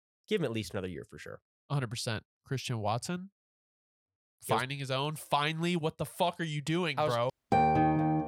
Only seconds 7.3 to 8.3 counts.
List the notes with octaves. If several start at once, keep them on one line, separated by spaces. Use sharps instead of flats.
D#2 G5
D#3
D#2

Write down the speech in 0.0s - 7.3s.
give him at least another year for sure. 100%. Christian Watson finding his own. Finally, what the fuck are you doing, I was bro?